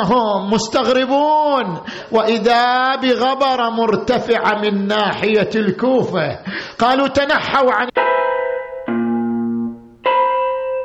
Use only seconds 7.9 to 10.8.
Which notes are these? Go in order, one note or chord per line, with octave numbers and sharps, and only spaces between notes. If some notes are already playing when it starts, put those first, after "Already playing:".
B4 C5 E5 G#5 A#5 B5
A#2
C5 A#5 B5